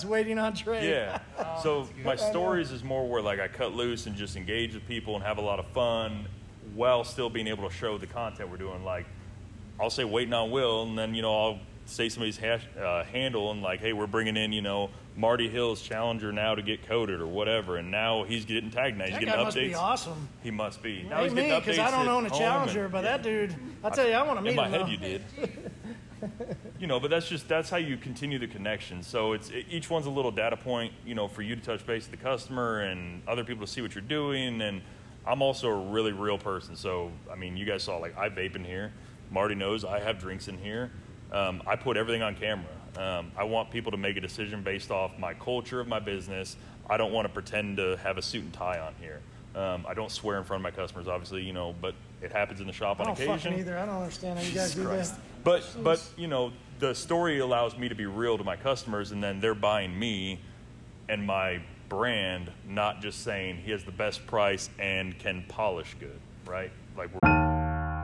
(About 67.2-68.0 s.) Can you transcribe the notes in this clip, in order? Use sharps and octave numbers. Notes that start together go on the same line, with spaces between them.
D#2 A5 F6 D#7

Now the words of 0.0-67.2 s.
waiting on Trey. yeah. so my stories is more where like I cut loose and just engage with people and have a lot of fun while still being able to show the content we're doing. Like I'll say waiting on Will, and then you know I'll say somebody's hash, uh, handle and like, hey, we're bringing in you know Marty Hill's Challenger now to get coated or whatever, and now he's getting tagged now. He's That getting guy updates. must be awesome. He must be. Now Hey, he's me, getting because I don't own a Challenger, and- but that dude, I tell you, I want to meet him. in my him. head though. you did you know but that's just that's how you continue the connection so it's it, each one's a little data point you know for you to touch base with the customer and other people to see what you're doing and i'm also a really real person so i mean you guys saw like i vape in here Marty knows I have drinks in here. Um, I put everything on camera. Um, I want people to make a decision based off my culture of my business. I don't want to pretend to have a suit and tie on here. Um, I don't swear in front of my customers, obviously, you know, but it happens in the shop I on don't occasion. either. I don't understand how you guys do Christ. that. But but you know, the story allows me to be real to my customers, and then they're buying me and my brand, not just saying he has the best price and can polish good, right? Like we're